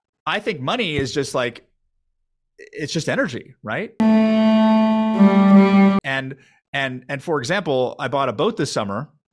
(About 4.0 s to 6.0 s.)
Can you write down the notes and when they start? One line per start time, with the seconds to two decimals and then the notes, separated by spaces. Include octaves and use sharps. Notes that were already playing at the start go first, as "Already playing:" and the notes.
Already playing: A3
5.16 G3
5.53 G3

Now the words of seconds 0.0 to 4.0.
I think money is just like it's just energy, right?